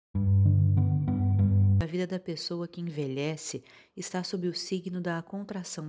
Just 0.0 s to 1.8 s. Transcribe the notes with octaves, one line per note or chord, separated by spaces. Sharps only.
G2
D3
D3 B3
G2 B3
G2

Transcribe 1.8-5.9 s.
a vida da pessoa que envelhece está sob o signo da contração